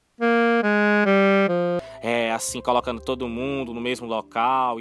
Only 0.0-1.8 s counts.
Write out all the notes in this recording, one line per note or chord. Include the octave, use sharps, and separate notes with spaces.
A#3
G#3
G3
F3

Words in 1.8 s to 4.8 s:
é, assim, colocando todo mundo no mesmo local